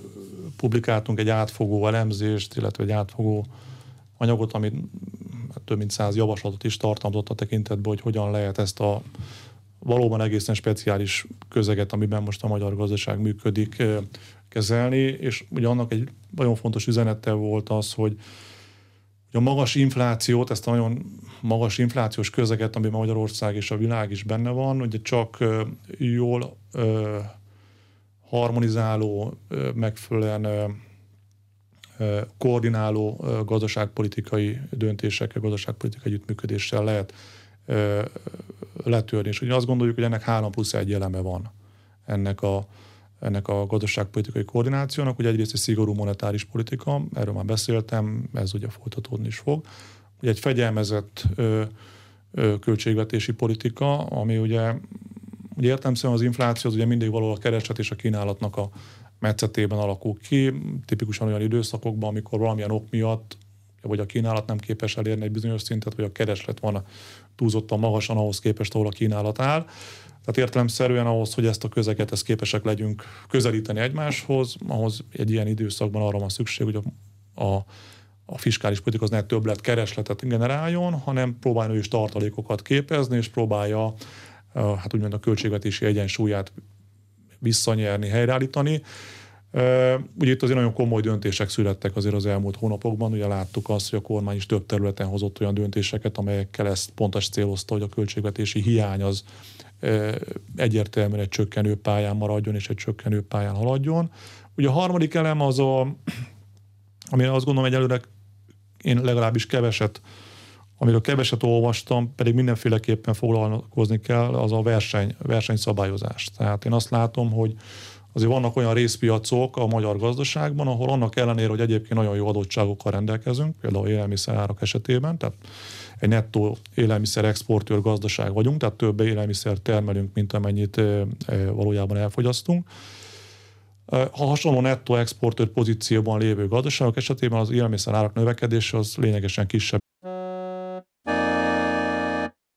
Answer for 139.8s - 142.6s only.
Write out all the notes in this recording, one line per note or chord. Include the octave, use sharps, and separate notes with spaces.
F#3
F2 A#3 D#4 D5 G#5